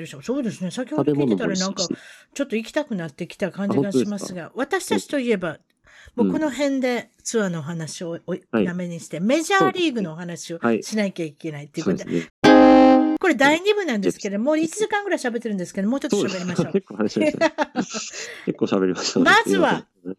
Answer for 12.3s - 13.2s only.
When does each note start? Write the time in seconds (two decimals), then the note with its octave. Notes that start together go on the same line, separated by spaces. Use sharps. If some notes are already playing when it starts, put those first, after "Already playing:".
12.44 C4 D#4 G#4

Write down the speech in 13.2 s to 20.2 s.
これ第2部なんですけど、もう1時間ぐらい喋ってるんですけど、もうちょっと喋りましょう。結構話しましたね。結構喋りましたね。まずは